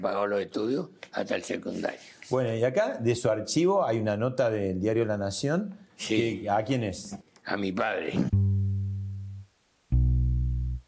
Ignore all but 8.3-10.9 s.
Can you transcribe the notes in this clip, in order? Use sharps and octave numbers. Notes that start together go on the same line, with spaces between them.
G2
B1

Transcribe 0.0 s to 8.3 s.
pagado los estudios hasta el secundario. Bueno, y acá de su archivo hay una nota del diario La Nación. Sí. que- ¿A quién es? A mi padre,